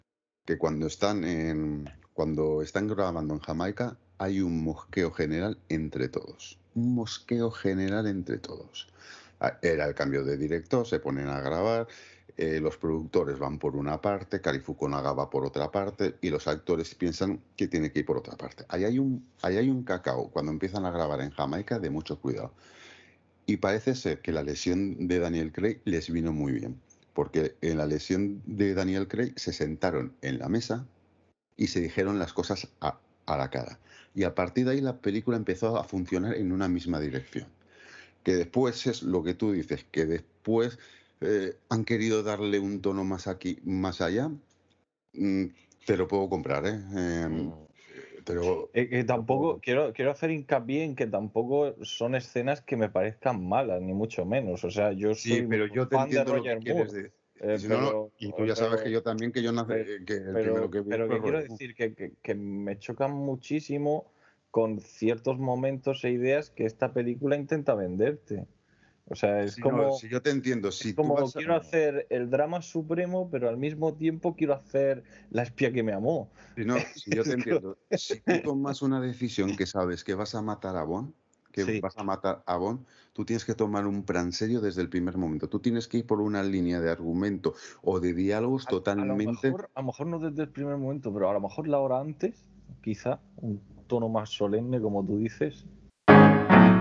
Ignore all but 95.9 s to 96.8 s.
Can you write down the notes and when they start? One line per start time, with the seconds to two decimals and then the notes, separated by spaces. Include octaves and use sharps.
96.08 G#1 G#2 D#3 G#3 C#4
96.50 B1 A2 F#3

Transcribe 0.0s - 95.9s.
que cuando están en, cuando están grabando en Jamaica, hay un mosqueo general entre todos. Un mosqueo general entre todos. Ah, Era el cambio de director, se ponen a grabar, eh, los productores van por una parte, Carifukunaga va por otra parte y los actores piensan que tiene que ir por otra parte. Ahí hay un, ahí hay un cacao cuando empiezan a grabar en Jamaica de mucho cuidado. Y parece ser que la lesión de Daniel Craig les vino muy bien, porque en la lesión de Daniel Craig se sentaron en la mesa y se dijeron las cosas a la cara. Y a partir de ahí la película empezó a funcionar en una misma dirección. Que después es lo que tú dices, que después eh, han querido darle un tono más aquí, más allá. Mm, te lo puedo comprar, ¿eh? Eh, pero Eh, que tampoco, quiero, quiero hacer hincapié en que tampoco son escenas que me parezcan malas, ni mucho menos. O sea, yo soy sí, pero yo te fan de entiendo lo que Roger quieres Moore. decir. eh, Si no, y tú ya sabes que yo también, que yo nace, pero- que el pero, primero que vi pero que quiero decir que, que- que me chocan muchísimo con ciertos momentos e ideas que esta película intenta venderte. O sea, es como, no, si yo te entiendo, si es como vas a- quiero hacer el drama supremo, pero al mismo tiempo quiero hacer la espía que me amó. Si no, si yo te entiendo, si tú tomas una decisión que sabes que vas a matar a Bond, que Sí. vas a matar a Bond, tú tienes que tomar un plan serio desde el primer momento. Tú tienes que ir por una línea de argumento o de diálogos A- A, lo totalmente. mejor, a lo mejor no desde el primer momento, pero a lo mejor la hora antes, quizá, un tono más solemne, como tú dices,